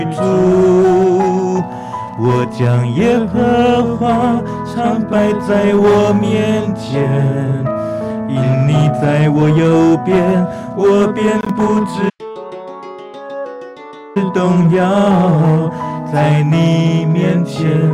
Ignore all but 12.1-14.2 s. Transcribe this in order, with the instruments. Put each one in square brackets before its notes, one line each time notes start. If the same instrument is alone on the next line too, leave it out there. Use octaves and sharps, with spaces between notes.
[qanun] A3 [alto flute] A4
[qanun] F#3 [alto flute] G#4
[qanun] F#3 [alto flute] F#4
[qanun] C#4 [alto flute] F#4
[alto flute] F#4 [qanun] G#4
[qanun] G#3
[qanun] C#4 [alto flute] C#5
[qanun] C#4
[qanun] F#4 [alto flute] B4
[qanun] F#4
[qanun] D4 [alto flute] A4
[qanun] D4